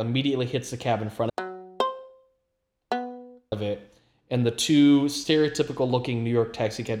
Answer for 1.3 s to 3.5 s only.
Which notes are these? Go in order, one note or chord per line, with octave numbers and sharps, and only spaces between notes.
F#3
C5
B3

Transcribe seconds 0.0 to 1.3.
immediately hits the cab in front